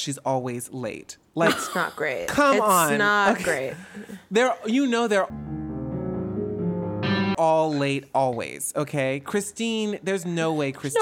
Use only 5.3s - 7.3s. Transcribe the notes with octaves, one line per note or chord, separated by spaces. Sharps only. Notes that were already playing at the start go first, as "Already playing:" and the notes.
Already playing: D2
D#3
C3
F#3
G#2
G#3
F3
G#2
F#3 G3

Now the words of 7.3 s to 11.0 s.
all late always. Okay, Christine, there's no way Christine.